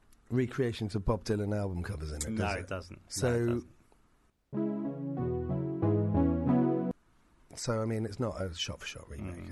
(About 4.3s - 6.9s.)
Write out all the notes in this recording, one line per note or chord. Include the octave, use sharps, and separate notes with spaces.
C#3 G#3 E4
C#3 E3 C#4
E2 B2 B3 F#4
C#3 F#3 E4
G#2 E3 G#3
E2 E3 C#4
C#3 F#3 B3 E4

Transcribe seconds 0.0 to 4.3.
recreations of Bob Dylan album covers in it. no, does it doesn't. So, no, it doesn't.